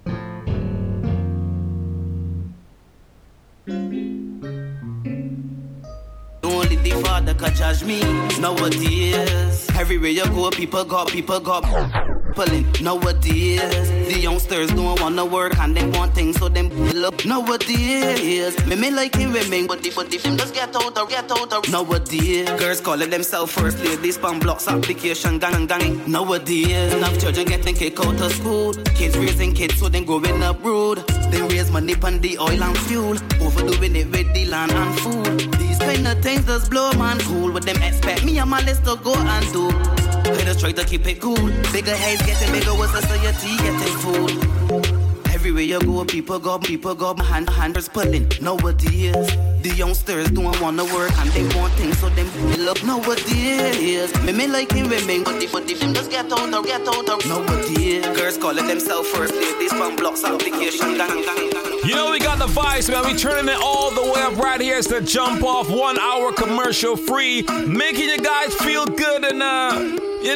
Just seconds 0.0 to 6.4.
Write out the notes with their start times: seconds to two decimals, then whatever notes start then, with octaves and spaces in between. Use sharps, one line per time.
0.06 A2 F3
0.46 D1 G1 D3 F#3
1.03 F2 D#3 A#3
3.67 G3 C#4 F4 C5 F5
3.91 G#3 C4 F4 G4
4.42 C#3 G#4 D5 D6 G6 A#6
4.82 A#2
5.05 C#3 A#3 C4 C#4
5.84 G#1 D#5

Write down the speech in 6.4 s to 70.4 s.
Only the father can judge me. Nowadays, everywhere you go, people got, people got pulling. Nowadays, the youngsters don't wanna work and they want things, so them pull up. Nowadays, me me like him women, but the but the them just get out or get out or. Nowadays, girls calling themselves first ladies, spam blocks, application, gang and gang. Nowadays, enough children getting kicked out of school. Kids raising kids, so then growing up rude. They raise money on the oil and fuel, overdoing it with the land and food. These kind of things just blow man cool. What them expect me and my list to go and do. Just try to keep it cool. Bigger heads getting bigger, what's society getting food. Everywhere you go, people go, people go, hand handers pulling. Nowadays, The youngsters don't wanna work and they want things, so them fill up nowadays. Me me like him women, but the but the them just get out of get out of nowadays. Girls calling themselves first ladies from blocks application. You know we got the vibes, man. We turning it all the way up right here. It's the jump off one hour commercial free, making you guys feel good and uh, you